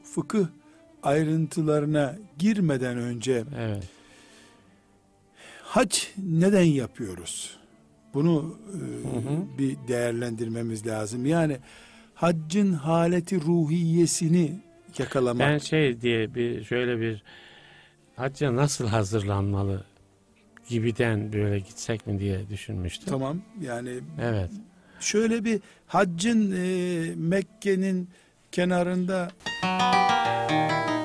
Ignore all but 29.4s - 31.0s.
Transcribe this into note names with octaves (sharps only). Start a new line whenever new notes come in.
A#5
F#3
B3
G4
A#3
A#2
D#3
E4
D#4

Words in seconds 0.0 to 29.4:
fıkıh ayrıntılarına girmeden önce Evet. hac neden yapıyoruz? Bunu e, Hı hı. bir değerlendirmemiz lazım. Yani haccın haleti ruhiyesini yakalamak. Ben şey diye bir şöyle bir hacca nasıl hazırlanmalı gibiden böyle gitsek mi diye düşünmüştüm. Tamam yani Evet. şöyle bir haccın e, Mekke'nin kenarında